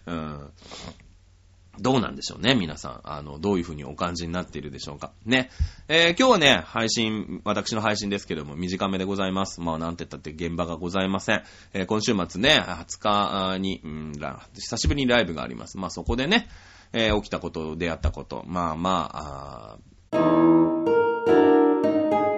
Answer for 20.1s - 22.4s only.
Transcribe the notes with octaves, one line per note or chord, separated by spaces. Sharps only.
E2 D#4 E4
A#4
D4 E4 F#4 A#4
D#4
G#4